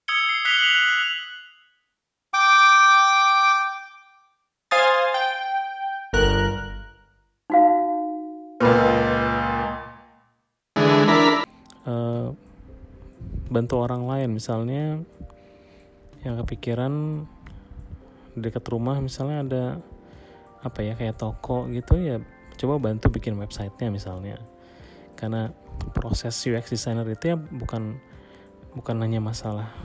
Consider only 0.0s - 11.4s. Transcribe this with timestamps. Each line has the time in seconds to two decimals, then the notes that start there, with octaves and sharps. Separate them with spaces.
0.08 D#6 E6 G#6 C#7 G7
0.29 C7
0.45 D#6 F#6 B6 C7 F7 G7
0.59 F#7
0.75 F#6
2.34 G5 D6
4.71 C5 F5 G#5 C6 D#6 A6
5.14 G5
6.13 G1 A#4 F#6
7.50 D#4 F#4 F5
8.61 C#2 A#2 B4 B5
10.76 D3 E3 G#3
11.08 D4 E4 A#4 B5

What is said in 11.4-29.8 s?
uh, bantu orang lain. Misalnya yang kepikiran dekat rumah misalnya ada apa ya kayak toko gitu ya coba bantu bikin websitenya misalnya. Karena proses UX designer itu ya bukan bukan hanya masalah